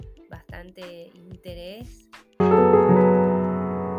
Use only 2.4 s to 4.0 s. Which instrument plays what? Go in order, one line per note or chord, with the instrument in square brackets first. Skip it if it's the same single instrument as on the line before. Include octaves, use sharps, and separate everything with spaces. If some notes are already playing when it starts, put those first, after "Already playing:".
Already playing: [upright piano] F#2 F#3 [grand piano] F#4 G#4
[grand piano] A4
[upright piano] B3
[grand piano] G#4
[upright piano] F#3
[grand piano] B4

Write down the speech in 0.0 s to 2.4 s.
bastante interés